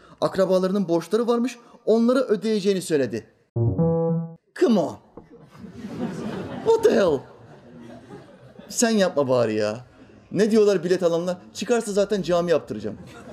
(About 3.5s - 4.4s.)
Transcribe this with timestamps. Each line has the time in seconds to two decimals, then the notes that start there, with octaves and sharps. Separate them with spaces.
3.56 A#2
3.67 F#2
3.78 E3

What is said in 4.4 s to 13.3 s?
Come on. What the hell? Sen yapma bari ya. Ne diyorlar bilet alanlar? Çıkarsa zaten cami yaptıracağım.